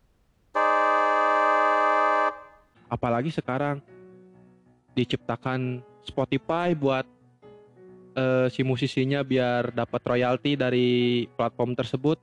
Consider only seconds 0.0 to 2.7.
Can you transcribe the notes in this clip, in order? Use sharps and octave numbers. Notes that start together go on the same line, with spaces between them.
D#4 G#4 C5 D5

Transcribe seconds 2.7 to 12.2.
Apalagi sekarang diciptakan Spotify buat eh, si musisinya biar dapat royalti dari platform tersebut.